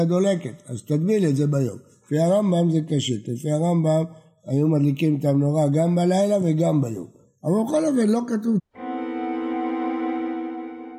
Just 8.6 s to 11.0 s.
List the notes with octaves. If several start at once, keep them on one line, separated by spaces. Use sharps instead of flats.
B3 C4 E4 A4 A#4 F#5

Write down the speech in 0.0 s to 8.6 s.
דולקת, אז תטביל את זה ביום. לפי הרמב"ם זה קשה, לפי הרמב"ם היו מדליקים את המנורה גם בלילה וגם ביום. אבל בכל אופן לא כתוב